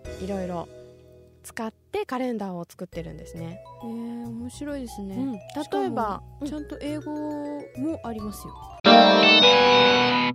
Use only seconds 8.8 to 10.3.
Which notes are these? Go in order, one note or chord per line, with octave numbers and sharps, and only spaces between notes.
G3 A3 A#3 C4 D#4
A4 F#5
B2 B4 G#5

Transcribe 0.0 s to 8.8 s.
いろいろ使ってカレンダーを作ってるんですね、えー、面白いですね、うん、例えば、うん。ちゃんと英語もありますよ、